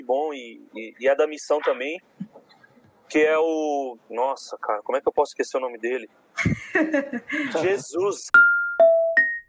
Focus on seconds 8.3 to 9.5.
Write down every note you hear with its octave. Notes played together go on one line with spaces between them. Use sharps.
F6
E5
A#6